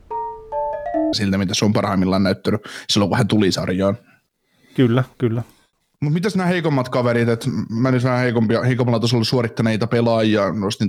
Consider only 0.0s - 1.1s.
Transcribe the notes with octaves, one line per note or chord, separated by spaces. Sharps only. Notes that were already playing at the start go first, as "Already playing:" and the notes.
A4 A#5
D5 A5
D#5
F5
D#4 E5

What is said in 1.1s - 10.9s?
siltä, mitä se on parhaimmillaan näyttänyt. Silloin, kun hän tuli sarjaan. Kyllä, kyllä. Mutta mitäs nämä heikommat kaverit, että mä nyt vähän heikompia, heikommalla tasolla suorittaneita pelaajia nostin